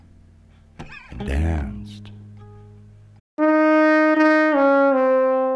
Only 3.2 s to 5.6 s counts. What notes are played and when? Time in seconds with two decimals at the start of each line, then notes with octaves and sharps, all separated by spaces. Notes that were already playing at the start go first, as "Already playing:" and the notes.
3.39 D#4
4.17 D#4
4.55 C#4
4.93 C4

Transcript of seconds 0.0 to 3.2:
and danced